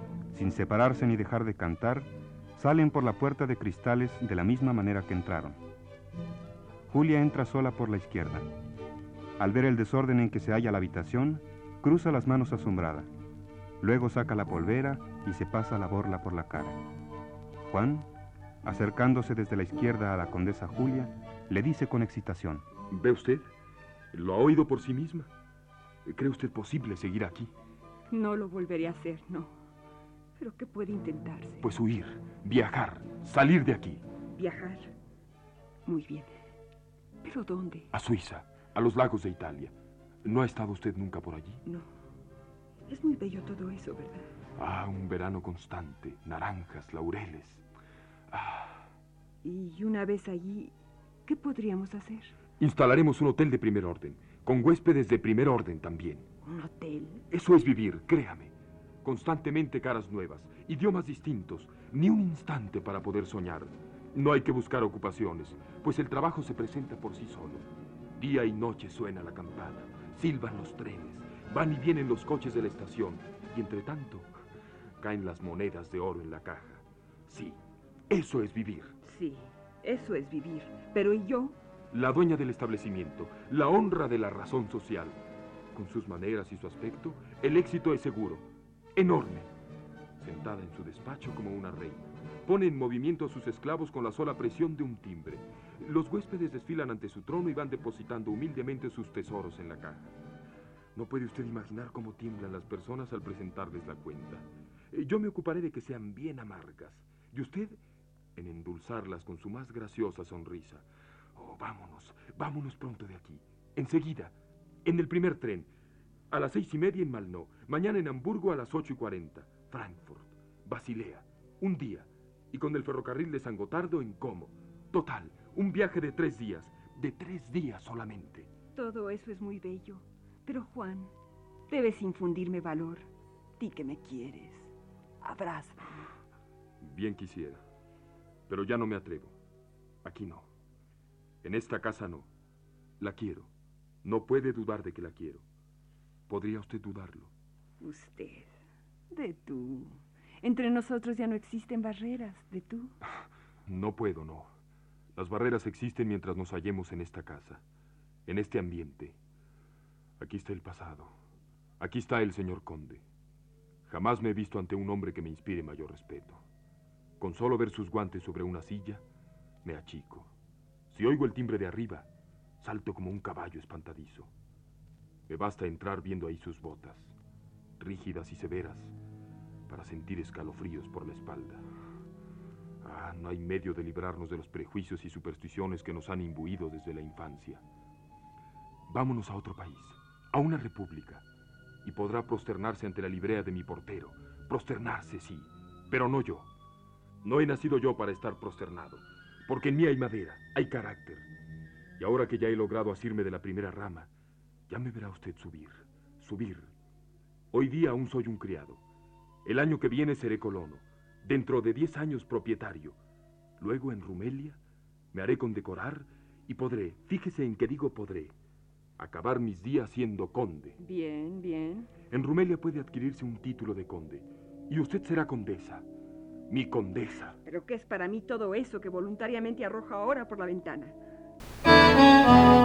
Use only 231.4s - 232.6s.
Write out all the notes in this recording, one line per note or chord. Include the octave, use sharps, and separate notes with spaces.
E2 D3 A3 E4
C#4
E2 B2 G#3 B3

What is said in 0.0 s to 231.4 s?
sin separarse ni dejar de cantar, salen por la puerta de cristales de la misma manera que entraron. Julia entra sola por la izquierda. Al ver el desorden en que se halla la habitación, cruza las manos asombrada. Luego saca la polvera y se pasa la borla por la cara. Juan, acercándose desde la izquierda a la condesa Julia, le dice con excitación, ¿Ve usted? ¿Lo ha oído por sí misma? ¿Cree usted posible seguir aquí? No lo volveré a hacer, no. Pero ¿qué puede intentarse? Pues huir, viajar, salir de aquí. Viajar. Muy bien. ¿Pero dónde? A Suiza, a los lagos de Italia. ¿No ha estado usted nunca por allí? No. Es muy bello todo eso, ¿verdad? Ah, un verano constante, naranjas, laureles. Ah, Y una vez allí, ¿qué podríamos hacer? instalaremos un hotel de primer orden, con huéspedes de primer orden también. ¿Un hotel? Eso es vivir, créame. Constantemente caras nuevas, idiomas distintos, ni un instante para poder soñar. No hay que buscar ocupaciones, pues el trabajo se presenta por sí solo. Día y noche suena la campana, silban los trenes, van y vienen los coches de la estación, y entre tanto caen las monedas de oro en la caja. Sí, eso es vivir. Sí, eso es vivir. Pero ¿y yo? La dueña del establecimiento, la honra de la razón social. Con sus maneras y su aspecto, el éxito es seguro, enorme. Sentada en su despacho como una reina, pone en movimiento a sus esclavos con la sola presión de un timbre. Los huéspedes desfilan ante su trono y van depositando humildemente sus tesoros en la caja. No puede usted imaginar cómo tiemblan las personas al presentarles la cuenta. Eh, Yo me ocuparé de que sean bien amargas. Y usted, en endulzarlas con su más graciosa sonrisa. Oh, vámonos, vámonos pronto de aquí. Enseguida, en el primer tren. A las seis y media en Malno. Mañana en Hamburgo a las ocho y cuarenta. Frankfurt, Basilea. Un día. Y con el ferrocarril de San Gotardo en Como. Total, un viaje de tres días. De tres días solamente. Todo eso es muy bello. Pero Juan, debes infundirme valor. Di que me quieres. Abrázame. Bien quisiera. Pero ya no me atrevo. Aquí no. En esta casa no. La quiero. No puede dudar de que la quiero. ¿Podría usted dudarlo? Usted. De tú. Entre nosotros ya no existen barreras. De tú. No puedo, no. Las barreras existen mientras nos hallemos en esta casa, en este ambiente. Aquí está el pasado. Aquí está el señor conde. Jamás me he visto ante un hombre que me inspire mayor respeto. Con solo ver sus guantes sobre una silla, me achico. Si oigo el timbre de arriba, salto como un caballo espantadizo. Me basta entrar viendo ahí sus botas, rígidas y severas, para sentir escalofríos por la espalda. Ah, no hay medio de librarnos de los prejuicios y supersticiones que nos han imbuido desde la infancia. Vámonos a otro país, a una república, y podrá prosternarse ante la librea de mi portero. Prosternarse, sí, pero no yo. No he nacido yo para estar prosternado, porque en mí hay madera, hay carácter. Y ahora que ya he logrado asirme de la primera rama, ya me verá usted subir, subir. Hoy día aún soy un criado. El año que viene seré colono Dentro de diez años propietario. Luego en Rumelia me haré condecorar y podré, fíjese en que digo podré, acabar mis días siendo conde. Bien, bien. En Rumelia puede adquirirse un título de conde y usted será condesa. Mi condesa. ¿Pero qué es para mí todo eso que voluntariamente arroja ahora por la ventana?